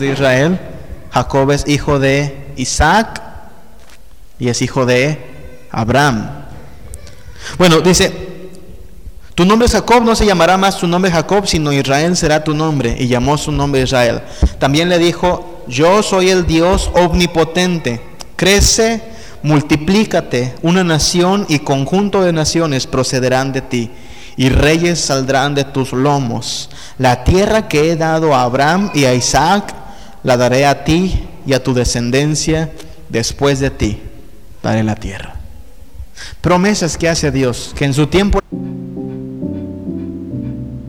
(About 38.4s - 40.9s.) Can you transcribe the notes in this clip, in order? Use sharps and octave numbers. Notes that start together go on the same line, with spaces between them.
C3 F#3 C4
C3 G3 C4
F#2 F#3 A3 D4
F#2 F#3 C4 E4
C2 B2 A3 D4